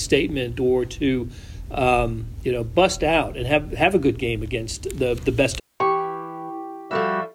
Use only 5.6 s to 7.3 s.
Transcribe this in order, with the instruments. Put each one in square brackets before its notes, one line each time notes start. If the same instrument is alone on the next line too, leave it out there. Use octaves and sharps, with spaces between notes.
[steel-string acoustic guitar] E3 [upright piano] G4 [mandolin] C#6
[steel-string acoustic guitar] F3 A4 E5 [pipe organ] G3 F#4